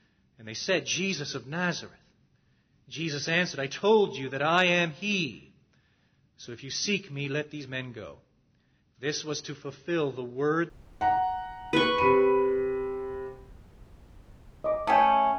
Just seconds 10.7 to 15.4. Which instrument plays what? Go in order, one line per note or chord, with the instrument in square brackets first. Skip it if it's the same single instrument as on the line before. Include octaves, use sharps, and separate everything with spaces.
[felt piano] F#5 A#5
[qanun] B4 C#6
[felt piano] C3 B5 D#7
[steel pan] D#5 D6
[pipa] A3 C#4 [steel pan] G5 G#5 D#6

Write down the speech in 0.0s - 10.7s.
And they said, Jesus of Nazareth. Jesus answered, I told you that I am he. So if you seek me, let these men go. This was to fulfill the word